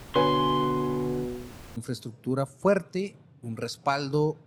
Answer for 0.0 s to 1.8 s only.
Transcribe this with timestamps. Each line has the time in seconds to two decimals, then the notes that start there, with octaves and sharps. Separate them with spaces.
0.16 B2 D3 B4 C#5 G#5 C6